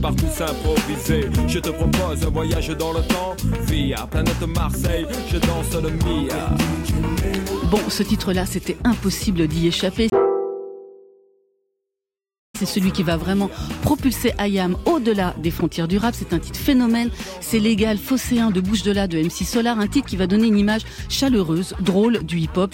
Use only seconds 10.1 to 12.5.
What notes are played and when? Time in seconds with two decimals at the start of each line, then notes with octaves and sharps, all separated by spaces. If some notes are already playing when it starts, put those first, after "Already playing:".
10.12 F4 G4 A#4 B4 E5